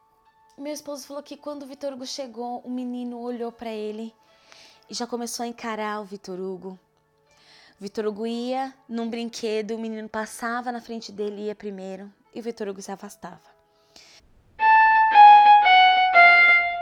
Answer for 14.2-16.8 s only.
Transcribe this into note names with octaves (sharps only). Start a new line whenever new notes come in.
A5
G#5
F#5
F5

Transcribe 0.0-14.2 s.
Meu esposo falou que quando o Vitor Hugo chegou, o menino olhou para ele e já começou a encarar o Vitor Hugo. Vitor Hugo ia num brinquedo, o menino passava na frente dele, ia primeiro, e o Vitor Hugo se afastava.